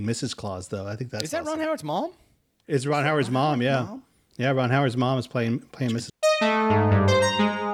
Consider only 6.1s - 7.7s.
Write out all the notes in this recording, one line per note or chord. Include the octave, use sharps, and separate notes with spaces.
D#5
A3
G#2
G2
C5
A#5
G#3